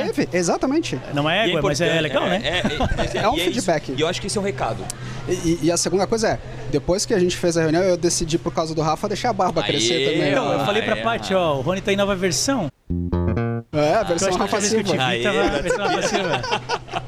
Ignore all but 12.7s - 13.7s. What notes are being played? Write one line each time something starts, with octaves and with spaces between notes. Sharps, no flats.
F2
F2
A2
A#2